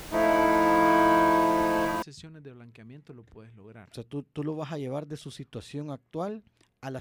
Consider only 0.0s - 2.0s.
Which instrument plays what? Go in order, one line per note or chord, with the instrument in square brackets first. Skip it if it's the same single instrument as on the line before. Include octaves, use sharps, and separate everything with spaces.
[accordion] F3 A3 D#4 E4